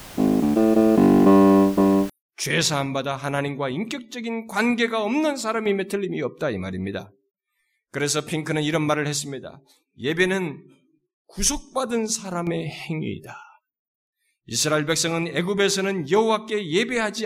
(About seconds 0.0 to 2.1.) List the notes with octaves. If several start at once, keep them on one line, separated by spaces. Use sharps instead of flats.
G#1
D2
A2
A2
G1
G2
G2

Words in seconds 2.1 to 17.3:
죄 사함 받아 하나님과 인격적인 관계가 없는 사람임에 틀림이 없다 이 말입니다. 그래서 핑크는 이런 말을 했습니다. 예배는 구속받은 사람의 행위이다. 이스라엘 백성은 애굽에서는 여호와께 예배하지